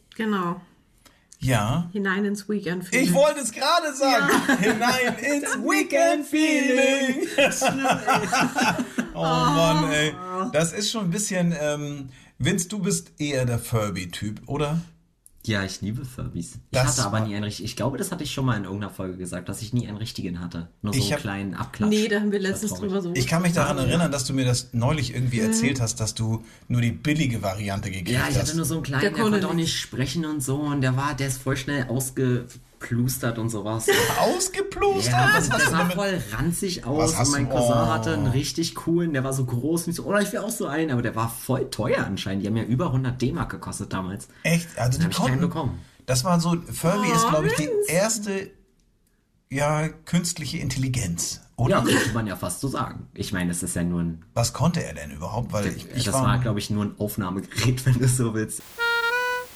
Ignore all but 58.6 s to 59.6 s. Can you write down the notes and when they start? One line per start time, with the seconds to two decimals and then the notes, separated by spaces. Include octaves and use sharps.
58.79 A#4
59.02 A#4
59.11 B4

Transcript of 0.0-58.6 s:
genau. Ja. Hinein ins Weekend. Ich wollte es gerade sagen. Hinein ins Weekend Feeling. oh Mann, ey. Das ist schon ein bisschen. Ähm, Vince, du bist eher der Furby-Typ, oder? Ja, ich liebe Furbies. Ich Das hatte aber nie einen richtigen. Ich glaube, das hatte ich schon mal in irgendeiner Folge gesagt, dass ich nie einen richtigen hatte. Nur so Ich einen hab- kleinen Abklatsch. Nee, da haben wir letztens drüber so. Ich kann mich daran erinnern, dass du mir das neulich irgendwie Mhm. erzählt hast, dass du nur die billige Variante gekriegt Ja, ich hast. hatte nur so einen kleinen, Der der, konnte auch nicht. sprechen und so. Und der war, der ist voll schnell ausgeplustert und sowas. Ausgeplustert? Ja, Was du sah voll ranzig aus. Und mein Cousin oh. hatte einen richtig coolen, der war so groß. Und ich so, oh, ich will auch so einen. Aber der war voll teuer anscheinend. Die haben ja über 100 D-Mark gekostet damals. Echt? Also die ich keinen konnten. bekommen. Das war so. Furby Oh, ist, glaube ich, die erste ja, künstliche Intelligenz, oder? Ja, könnte man ja fast so sagen. Ich meine, es ist ja nur ein Was konnte er denn überhaupt? Weil ich, ich das war, glaube ich, nur ein Aufnahmegerät, wenn du so willst.